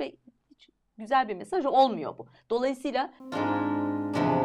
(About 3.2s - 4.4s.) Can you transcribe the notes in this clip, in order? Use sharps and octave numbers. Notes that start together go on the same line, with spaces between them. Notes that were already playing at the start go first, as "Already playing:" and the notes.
Already playing: C4
G#2 G#3 D4 F4
E2 C3 F3 G#3 D4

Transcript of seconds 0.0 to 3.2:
ve hiç güzel bir mesaj olmuyor bu. Dolayısıyla